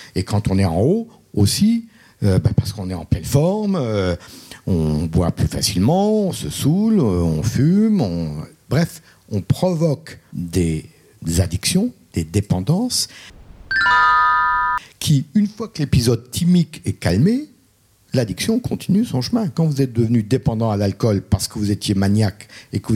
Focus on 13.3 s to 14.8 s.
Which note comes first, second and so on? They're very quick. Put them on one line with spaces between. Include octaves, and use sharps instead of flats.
G6 A6 F6 B5 D#6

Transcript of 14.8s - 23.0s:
qui, une fois que l'épisode thymique est calmé, l'addiction continue son chemin. Quand vous êtes devenu dépendant à l'alcool parce que vous étiez maniaque et que vous